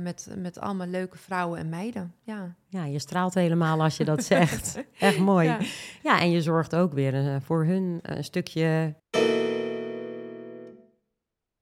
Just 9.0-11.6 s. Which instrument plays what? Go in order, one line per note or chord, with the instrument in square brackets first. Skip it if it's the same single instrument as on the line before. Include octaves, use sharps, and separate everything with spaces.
[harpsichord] B2 E3 A#3 D#4 A4